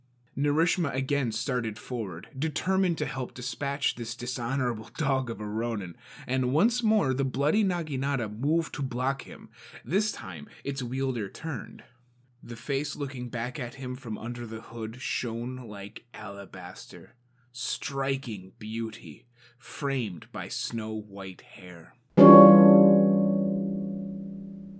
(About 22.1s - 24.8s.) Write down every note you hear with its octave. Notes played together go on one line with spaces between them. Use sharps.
E3 G3 C#4 D4 F4 C#5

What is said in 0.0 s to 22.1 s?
Narishma again started forward, determined to help dispatch this dishonorable dog of a Ronin, and once more the bloody Naginata moved to block him. This time, its wielder turned. The face looking back at him from under the hood shone like alabaster, striking beauty, framed by snow white hair.